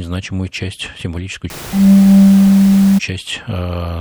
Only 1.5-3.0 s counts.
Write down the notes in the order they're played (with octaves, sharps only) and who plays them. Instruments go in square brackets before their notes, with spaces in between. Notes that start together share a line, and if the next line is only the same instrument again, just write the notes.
[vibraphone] G3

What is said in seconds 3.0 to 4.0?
часть э,